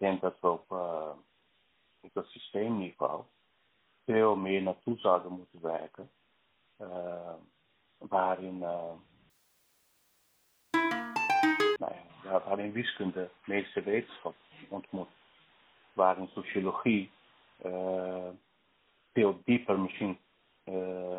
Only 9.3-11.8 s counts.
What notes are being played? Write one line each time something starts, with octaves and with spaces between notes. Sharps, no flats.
E4
A#3
A5
G5
D#4
G#4